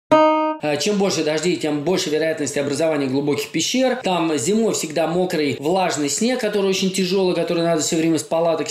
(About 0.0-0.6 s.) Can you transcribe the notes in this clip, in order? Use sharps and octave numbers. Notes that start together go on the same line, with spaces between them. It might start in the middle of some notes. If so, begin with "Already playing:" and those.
D#4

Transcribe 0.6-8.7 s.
Э, чем больше дождей, тем больше вероятности образования глубоких пещер. Там зимой всегда мокрый, влажный снег, который очень тяжелый, который надо все время с палаток